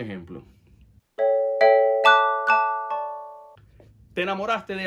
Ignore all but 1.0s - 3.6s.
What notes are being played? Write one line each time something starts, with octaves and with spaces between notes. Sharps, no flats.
A4 C#5 E5 G5
A4 C#5 E5 G5
E5 A5 D6 F#6
E5 A5 D6 F#6
D5 A5 C#6